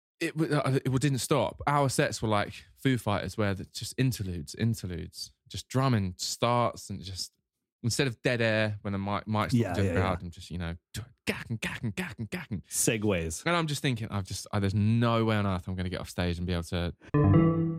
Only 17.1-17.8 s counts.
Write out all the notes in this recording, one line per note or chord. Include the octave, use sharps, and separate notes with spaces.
D3
G2
E3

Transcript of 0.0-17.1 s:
it uh, it didn't stop. Our sets were like Foo Fighters, where just interludes, interludes, just drumming starts, and just instead of dead air when the mic mic's Yeah, not yeah, yeah. and just you know gacken, gacken, gacken, gacken. Segues. And I'm just thinking, I've just uh, there's no way on earth I'm going to get off stage and be able to